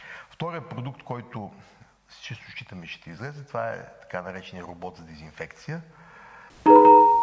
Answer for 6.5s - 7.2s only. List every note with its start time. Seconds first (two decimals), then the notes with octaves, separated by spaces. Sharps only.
6.66 D#4 G#4 B4 A#5
6.76 B5
6.85 A#5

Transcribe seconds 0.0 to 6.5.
Вторият продукт, който чисто считаме, ще излезе. Това е така наречения робот за дезинфекция.